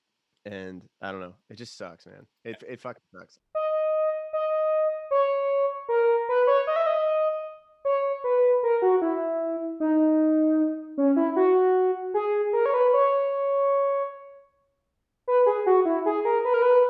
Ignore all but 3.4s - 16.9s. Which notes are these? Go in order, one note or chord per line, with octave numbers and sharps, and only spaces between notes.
D#5
D#5
C#5
A#4
B4
C#5
D#5
E5
D#5
C#5
B4
A#4
F#4
E4
D#4
C#4
E4
F#4
G#4
A#4
C#5
B4
C#5
B4
G#4
F#4
E4
G#4
A#4
B4
A#4
B4